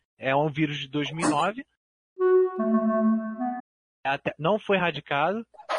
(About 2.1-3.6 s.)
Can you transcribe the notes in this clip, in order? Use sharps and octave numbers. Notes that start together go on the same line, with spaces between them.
F#4
A3
A3
A3
B3